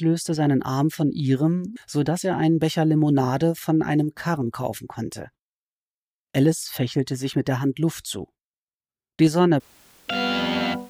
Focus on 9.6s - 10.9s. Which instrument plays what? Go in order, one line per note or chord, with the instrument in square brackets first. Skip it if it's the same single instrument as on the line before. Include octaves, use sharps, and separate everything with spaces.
[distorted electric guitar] F2 F5 [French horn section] G3 B3